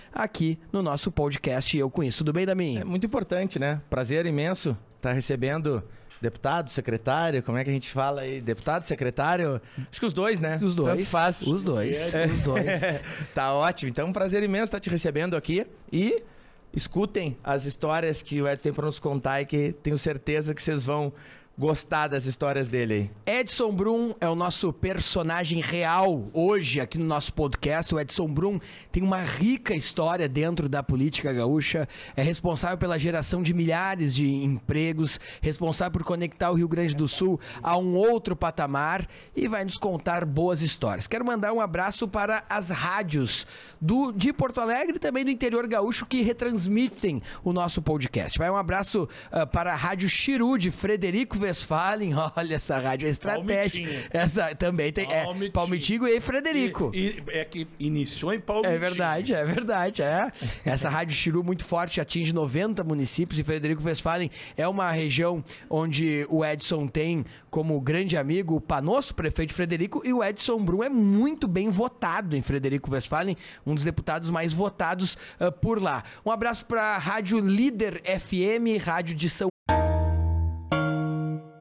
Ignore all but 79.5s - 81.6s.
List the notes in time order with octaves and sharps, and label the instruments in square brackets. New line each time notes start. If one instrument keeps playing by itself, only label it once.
[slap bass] E2 [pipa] A#3 D#4 A5
[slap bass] D#3 [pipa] C#5 F5